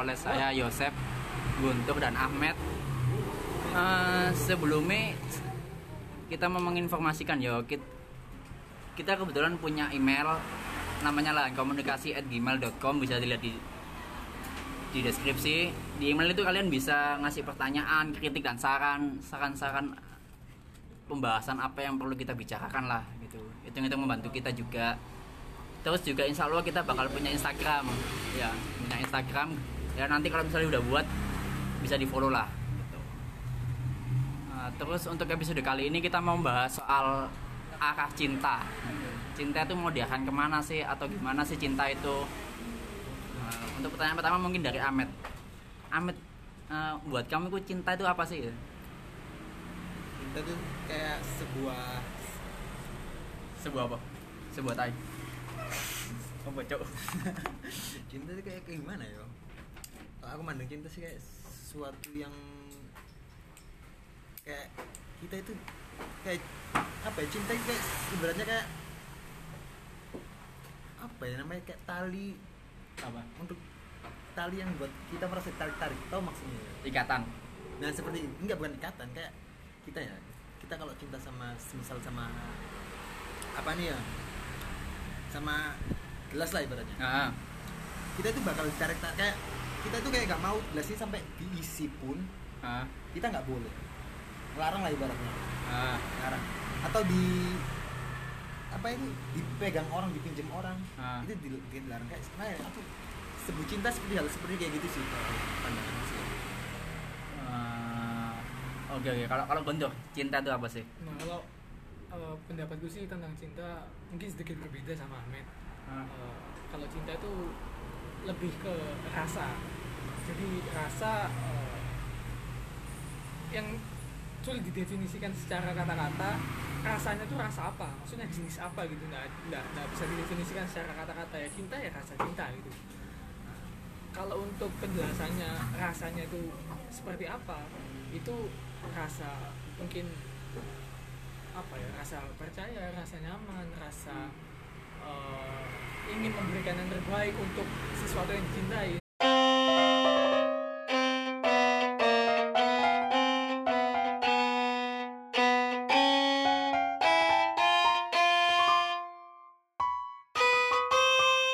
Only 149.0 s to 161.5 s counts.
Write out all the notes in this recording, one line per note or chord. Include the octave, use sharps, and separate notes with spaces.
C4 F5 G5
E5
D#5 F5
D5 E5
C#5
D5
C#5 D#5
C4
B3 D5 E5
A#3 D5 E5
D#5 F5
B3 E5 F#5
G#5
F5 G5
G5
C4 F#5 G#5
B3 E5 F#5
F5 G5
B3 F#5 G#5
B3
C#4 G5 A5
F#5 G#5
F5 G5
E4 F#5 G#5
G#5
G5 A5
F4 G#5 A#5
A#5 C6
F4
C6
C#6
C6 D6
B5 C#6
B4 D#6
D#6
C#6 D#6
C5 C#6 D#6
C6 D6